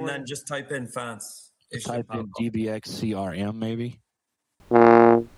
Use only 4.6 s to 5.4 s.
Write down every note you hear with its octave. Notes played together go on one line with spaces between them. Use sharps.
A#2